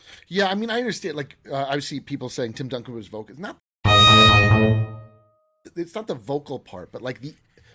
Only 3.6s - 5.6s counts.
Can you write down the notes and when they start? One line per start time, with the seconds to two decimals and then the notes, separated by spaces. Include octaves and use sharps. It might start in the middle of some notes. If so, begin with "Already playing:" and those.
3.85 G#2 D#5
4.07 A2
4.29 G#2
4.51 A2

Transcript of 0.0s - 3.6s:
Yeah, I mean, I understand. Like, uh, I see people saying Tim Duncan was vocal. It's not.